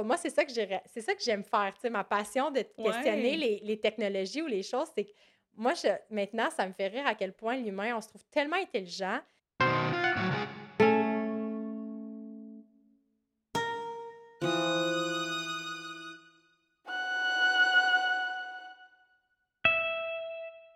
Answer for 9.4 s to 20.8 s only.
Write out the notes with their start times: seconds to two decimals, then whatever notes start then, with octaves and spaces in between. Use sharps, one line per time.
9.61 B2 D#3 C5
9.93 F4
10.04 F#5
10.17 A2 F#3
10.31 C#2 G#4
10.80 A3 C#4
13.55 A#4
14.42 E3 F3 D#6 F#6
16.88 F#5 F#6
19.65 E5